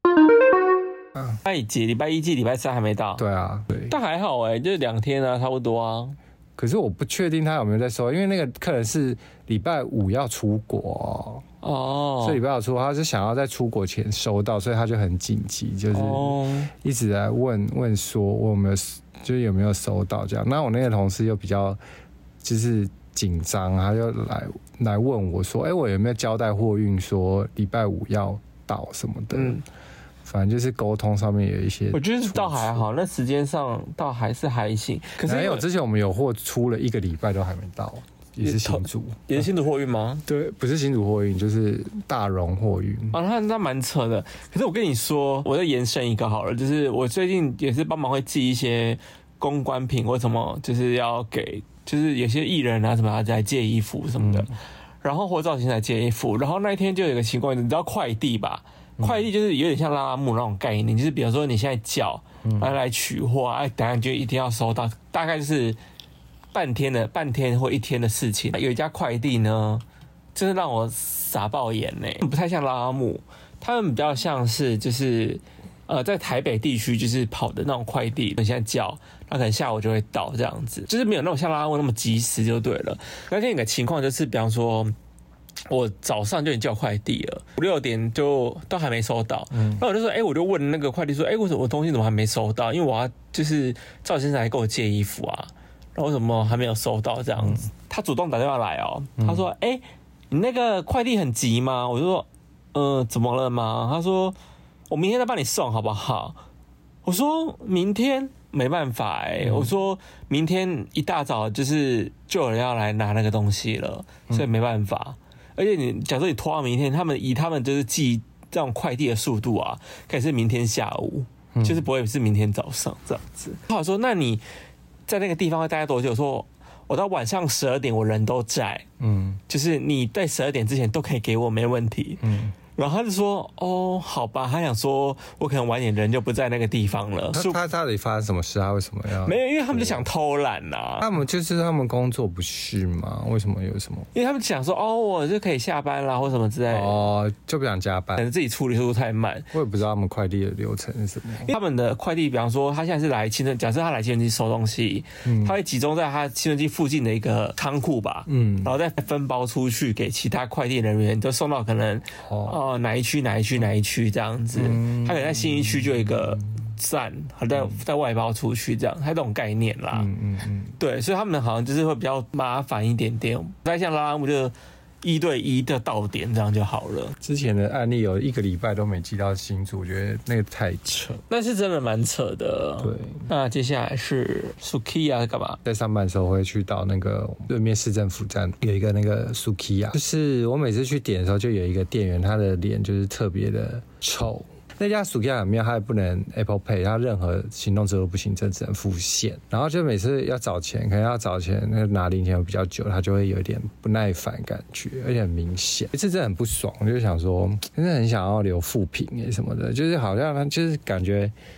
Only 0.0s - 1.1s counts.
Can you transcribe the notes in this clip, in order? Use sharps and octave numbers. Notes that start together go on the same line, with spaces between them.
F4
D#4
A#4
C5
F#4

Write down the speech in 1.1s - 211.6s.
礼拜一寄，礼拜一寄，礼拜三还没到。对啊，对，但还好哎，就是两天啊，差不多啊。可是我不确定他有没有在收，因为那个客人是礼拜五要出国。”哦，所以不要说，他是想要在出国前收到，所以他就很紧急，就是一直在问问说我有没有，就是有没有收到这样。那我那个同事又比较就是紧张，他就来来问我说，哎，我有没有交代货运说礼拜五要到什么的？嗯，反正就是沟通上面有一些，我觉得倒还好，那时间上倒还是还行。可是没有之前我们有货出了一个礼拜都还没到。也是新竹，也是新竹货运吗？对，不是新竹货运，就是大荣货运。啊，那那蛮扯的。可是我跟你说，我再延伸一个好了，就是我最近也是帮忙会寄一些公关品或什么，就是要给，就是有些艺人啊什么要来借衣服什么的，嗯、然后或造型来借衣服。然后那一天就有一个情况，你知道快递吧？快递就是有点像拉拉木那种概念，就是比如说你现在叫来来取货，哎，等下就一定要收到，大概就是。半天的半天或一天的事情，有一家快递呢，真的让我傻爆眼呢，不太像拉拉木，他们比较像是就是呃在台北地区就是跑的那种快递，你现在叫，那可能下午就会到这样子，就是没有那种像拉拉木那么及时就对了。那另一个情况就是，比方说我早上就已经叫快递了，五六点就都还没收到，嗯，那我就说，哎、欸，我就问那个快递说，哎、欸，为什么我东西怎么还没收到？因为我要就是赵先生来跟我借衣服啊。那为什么还没有收到这样子？嗯、他主动打电话来哦，他说：“哎、你那个快递很急吗？”我就说：“嗯、呃，怎么了吗？”他说：“我明天再帮你送好不好？”我说：“明天没办法哎、欸。嗯”我说明天一大早就是就有人要来拿那个东西了，所以没办法。嗯、而且你假设你拖到明天，他们以他们就是寄这种快递的速度啊，可以是明天下午，嗯、就是不会是明天早上这样子。他说：“那你。”在那个地方会待多久？说，我到晚上十二点，我人都在。嗯，就是你在十二点之前都可以给我，没问题。嗯，然后他就说：“哦，好吧。”他想说：“我可能晚点人就不在那个地方了。”他他到底发生什么事？啊为什么要？没有，因为他们就想偷懒呐、啊。他们就是他们工作不是吗？为什么有什么？因为他们想说：“哦，我就可以下班啦，或什么之类的。”哦，就不想加班，可能自己处理速度太慢。我也不知道他们快递的流程是什么。他们的快递，比方说，他现在是来清假设他来青春期收东西，嗯，他会集中在他青春期附近的一个仓库吧，嗯，然后再分包出去给其他快递人员，都送到可能哦、呃、哪一区哪一区哪一区这样子。嗯、他可能在信义区就有一个站，好在在外包出去这样，他这种概念啦。嗯嗯嗯，对，所以他们好像就是会比较麻烦一点点，不太像拉拉木就。一对一的到点，这样就好了。之前的案例有一个礼拜都没寄到新竹，我觉得那个太扯。那是真的蛮扯的。对，那接下来是 Sukiya 干嘛？在上班的时候会去到那个对面市政府站有一个那个 Sukiya，就是我每次去点的时候，就有一个店员，他的脸就是特别的丑。那家 Sukiya 里面，他也不能 Apple Pay，它任何行动支付不行，这只能付现。然后就每次要找钱，可能要找钱，那拿零钱会比较久，他就会有一点不耐烦感觉，而且很明显，一次真的很不爽，我就想说，真的很想要留负评诶什么的，就是好像他就是感觉